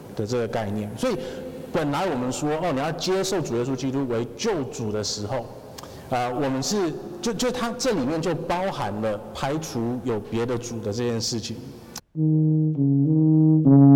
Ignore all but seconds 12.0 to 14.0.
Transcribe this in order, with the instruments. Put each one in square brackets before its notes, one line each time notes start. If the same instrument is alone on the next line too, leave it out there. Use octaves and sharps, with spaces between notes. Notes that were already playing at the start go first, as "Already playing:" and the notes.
[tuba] D#3
C#3
D#3
C#3